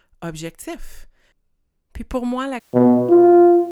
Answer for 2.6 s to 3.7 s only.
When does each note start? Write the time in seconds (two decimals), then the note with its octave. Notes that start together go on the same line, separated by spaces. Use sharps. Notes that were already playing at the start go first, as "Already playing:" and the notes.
2.74 B2
3.09 F4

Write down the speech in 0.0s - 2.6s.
objectif. Puis pour moi, la